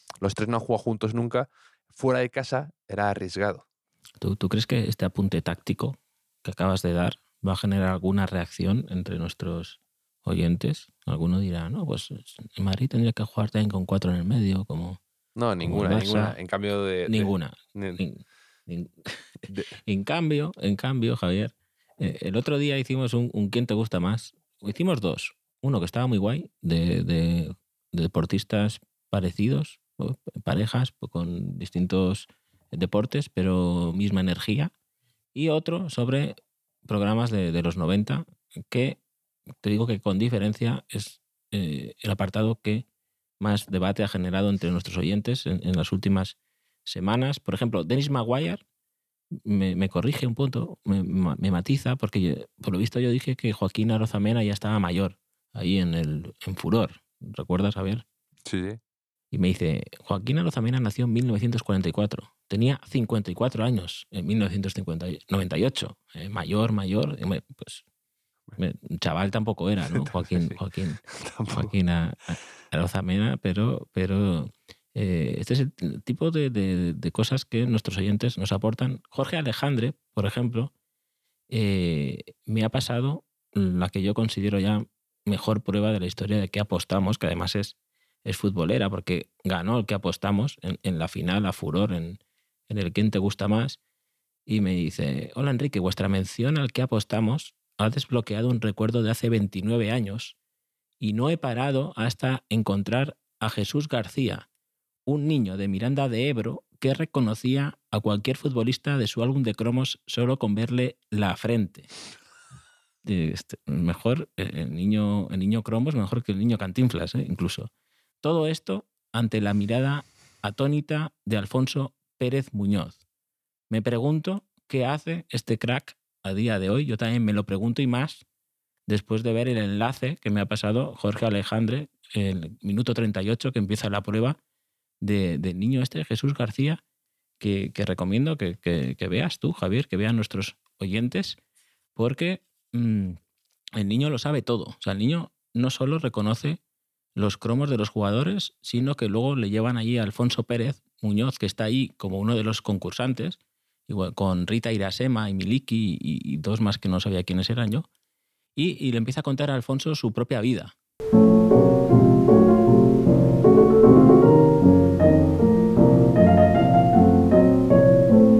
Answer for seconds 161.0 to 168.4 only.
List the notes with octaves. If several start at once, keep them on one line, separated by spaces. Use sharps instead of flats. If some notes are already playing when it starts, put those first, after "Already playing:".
Already playing: A4
A2 F3 A3 C#4
C3 F#3 A#3 C#4 F#4
C#2 C3 F3 F4
A2 F#3 A#3 C#4 F#4
F4
C3 F#3 A3
C2 A#2 F3 A#3 C#4
D#2 C#3 A3 F#4
F#4
A4
C#2 C3 D#3 A3 C4 F#4
F4
F#4
C3 D#3 A#3 C#4 A#4
F#2 C#3 F3 A#3 C#4
F2 D#3 A#3 C#4 D#5
A2 F3 A#3
C2 A#2 F3 A#3
F#2 F3 A3 D#5
F5
D#5
C2 A#2 F3 F5
F5
F#2 F3 A3 C4 F#5
A#2 F#3 C4 D#5
C2 A#2 F3 C#5
A2 A3 C4 C5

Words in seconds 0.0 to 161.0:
los tres no han jugado juntos nunca, fuera de casa era arriesgado. ¿Tú, ¿Tú crees que este apunte táctico que acabas de dar va a generar alguna reacción entre nuestros oyentes, alguno dirá, no, pues en Madrid tendría que jugar también con cuatro en el medio, como... No, ninguna, ninguna. En cambio de... Ninguna. en cambio, en cambio, Javier, eh, el otro día hicimos un, ¿Quién te gusta más? Hicimos dos. Uno que estaba muy guay, de, deportistas parecidos, parejas con distintos deportes, pero misma energía. Y otro sobre programas de, de los 90 que te digo que con diferencia es eh, el apartado que más debate ha generado entre nuestros oyentes en, las últimas semanas. Por ejemplo, Dennis Maguire me, corrige un punto, me, matiza, porque por lo visto yo dije que Joaquín Arozamena ya estaba mayor ahí en, el, en Furor. ¿Recuerdas, Javier? Sí, sí. Y me dice, Joaquín Arozamena nació en 1944. Tenía 54 años en 1998. Eh, mayor, mayor. Pues chaval tampoco era, ¿no? Joaquín, Joaquín, Joaquín Arozamena, pero, pero eh, este es el tipo de, cosas que nuestros oyentes nos aportan. Jorge Alejandre, por ejemplo, eh, me ha pasado la que yo considero ya mejor prueba de la historia de que apostamos, que además es, es futbolera, porque ganó el que apostamos en, la final a Furor, en, en el quién te gusta más, y me dice, hola Enrique, vuestra mención al que apostamos ha desbloqueado un recuerdo de hace 29 años y no he parado hasta encontrar a Jesús García, un niño de Miranda de Ebro que reconocía a cualquier futbolista de su álbum de cromos solo con verle la frente. Este, mejor, el niño, el niño cromos mejor que el niño cantinflas, ¿eh? incluso. Todo esto ante la mirada atónita de Alfonso Pérez Muñoz. Me pregunto qué hace este crack a día de hoy. Yo también me lo pregunto y más después de ver el enlace que me ha pasado Jorge Alejandre, el minuto 38 que empieza la prueba del niño este, Jesús García, que, recomiendo que, veas tú, Javier, que vean nuestros oyentes, porque mm, el niño lo sabe todo. O sea, el niño no solo reconoce los cromos de los jugadores, sino que luego le llevan allí a Alfonso Pérez Muñoz, que está ahí como uno de los concursantes, igual con Rita Irasema y Miliki y, dos más que no sabía quiénes eran yo, y, le empieza a contar a Alfonso su propia vida.